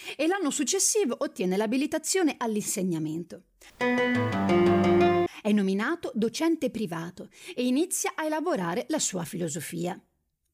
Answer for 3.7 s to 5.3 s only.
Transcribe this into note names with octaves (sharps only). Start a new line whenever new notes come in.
B3
B3
A2
G2
F3
G2
F3
F4